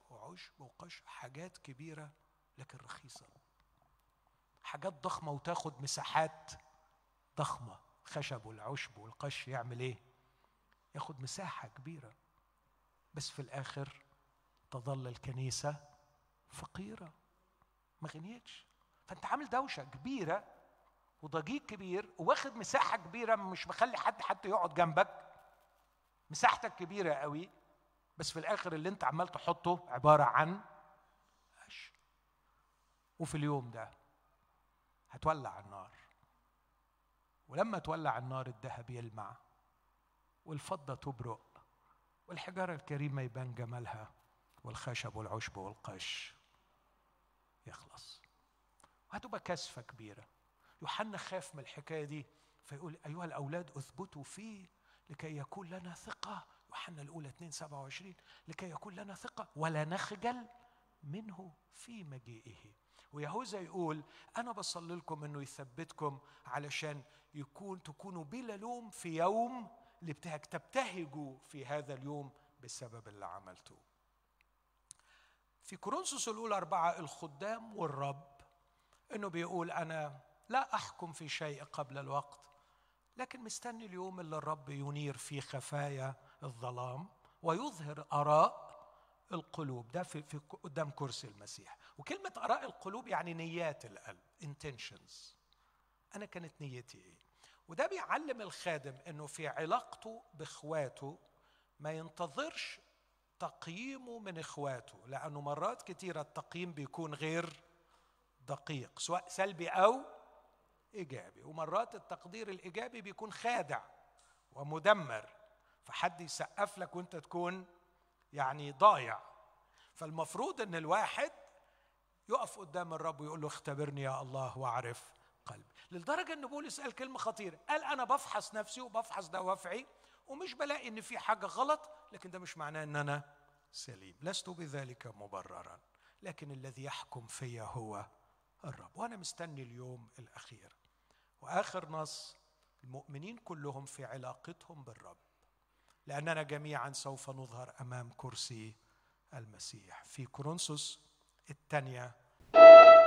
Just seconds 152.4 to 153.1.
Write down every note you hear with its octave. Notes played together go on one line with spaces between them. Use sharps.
E5